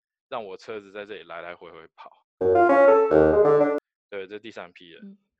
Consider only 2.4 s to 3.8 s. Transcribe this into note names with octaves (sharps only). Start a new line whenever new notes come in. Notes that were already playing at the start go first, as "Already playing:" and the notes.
F#2
F4
C#4
A4
D#2
G#3
D3
D4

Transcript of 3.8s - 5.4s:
对，这第三批人。嗯。